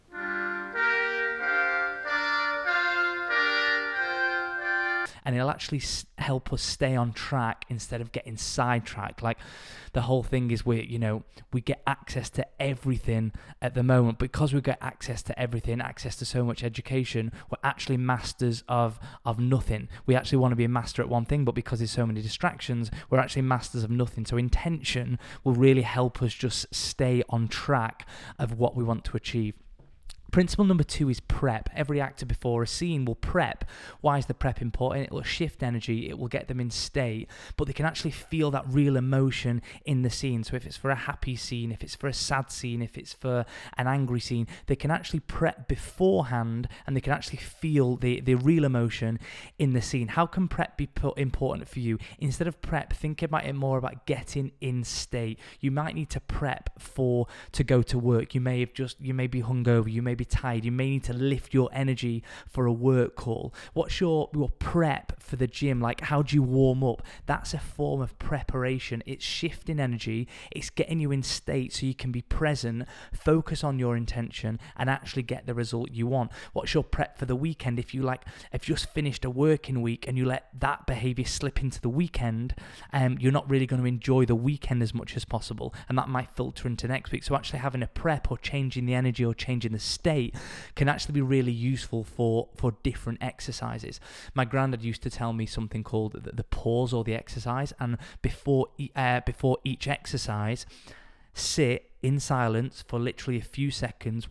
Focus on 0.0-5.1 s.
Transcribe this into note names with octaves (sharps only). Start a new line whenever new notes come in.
G3 D4 F4
A#3 G4 A#4
D4 G4 C5 F5
D4 A#4 D5
F4 C5 F5
D4 G4 A#4 D5
F4 C5 G5
F4 D5 G5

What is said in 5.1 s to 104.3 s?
and it'll actually help us stay on track instead of getting sidetracked. Like the whole thing is we, you know, we get access to everything at the moment because we get access to everything, access to so much education. We're actually masters of of nothing. We actually want to be a master at one thing, but because there's so many distractions, we're actually masters of nothing. So intention will really help us just stay on track of what we want to achieve. Principle number two is prep. Every actor before a scene will prep. Why is the prep important? It will shift energy, it will get them in state, but they can actually feel that real emotion in the scene. So if it's for a happy scene, if it's for a sad scene, if it's for an angry scene, they can actually prep beforehand and they can actually feel the, the real emotion in the scene. How can prep be important for you? Instead of prep, think about it more about getting in state. You might need to prep for to go to work. You may have just you may be hungover, you may be tired. You may need to lift your energy for a work call. What's your, your prep for the gym? Like, how do you warm up? That's a form of preparation. It's shifting energy, it's getting you in state so you can be present, focus on your intention, and actually get the result you want. What's your prep for the weekend? If you like, if you just finished a working week and you let that behavior slip into the weekend, um, you're not really going to enjoy the weekend as much as possible, and that might filter into next week. So, actually having a prep or changing the energy or changing the state can actually be really useful for for different exercises. My granddad used to tell me something called the, the pause or the exercise, and before uh, before each exercise, sit in silence for literally a few seconds.